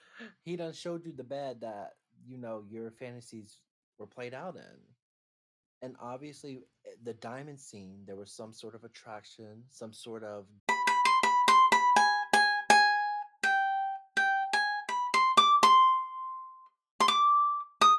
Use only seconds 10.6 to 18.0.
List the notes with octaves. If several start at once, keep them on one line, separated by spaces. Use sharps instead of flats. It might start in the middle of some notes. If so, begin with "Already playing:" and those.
B5
B5
C6
B5
C6
B5
G#5
G#5
G#5
G5
G5
G#5
B5
C6
D6
C6
C6
D6
D#6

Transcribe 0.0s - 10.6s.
he done showed you the bed that, you know, your fantasies were played out in. And obviously, eh, the diamond scene, there was some sort of attraction, some sort of